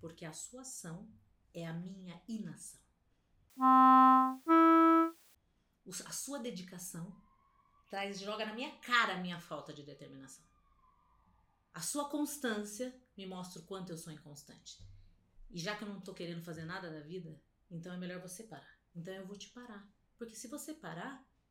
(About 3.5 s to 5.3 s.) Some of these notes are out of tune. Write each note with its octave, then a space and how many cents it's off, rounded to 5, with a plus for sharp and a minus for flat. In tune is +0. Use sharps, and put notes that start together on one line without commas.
C4 -10
E4 -10